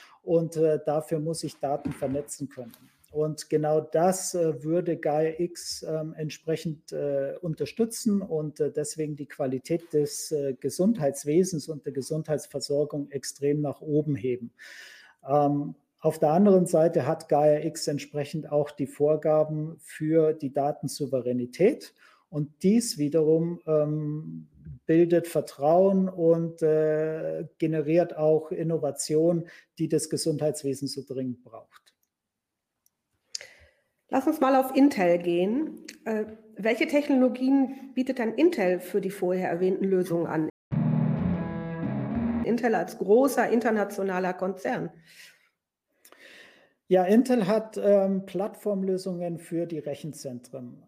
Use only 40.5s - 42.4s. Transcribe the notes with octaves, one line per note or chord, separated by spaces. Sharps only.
C3 D#3 G3 A#3
B1 F2 G#3
E3
C3 G#3 C#4
E2 A#3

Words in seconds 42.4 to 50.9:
Intel als großer internationaler Konzern. Ja, Intel hat ähm, Plattformlösungen für die Rechenzentren.